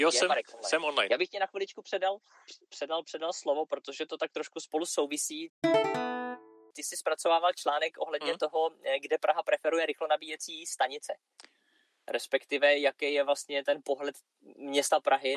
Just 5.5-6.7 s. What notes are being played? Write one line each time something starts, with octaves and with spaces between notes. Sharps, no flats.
E4
A4
G4
B3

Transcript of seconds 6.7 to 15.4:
Ty jsi zpracovával článek ohledně mm. toho, eh, kde Praha preferuje rychlo nabíjecí stanice. Respektive, jaký je vlastně ten pohled města Prahy